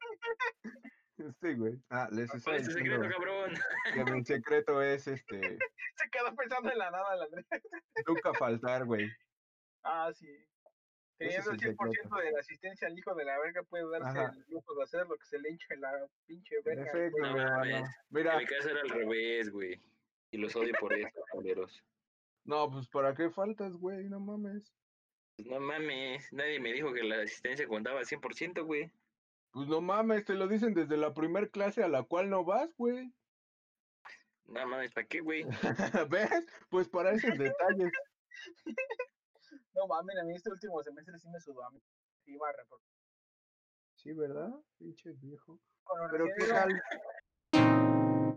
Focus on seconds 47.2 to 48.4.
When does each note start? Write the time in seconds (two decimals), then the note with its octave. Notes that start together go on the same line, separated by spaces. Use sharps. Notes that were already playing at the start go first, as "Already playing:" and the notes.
47.53 A#2 C#3 E3 C4 D#4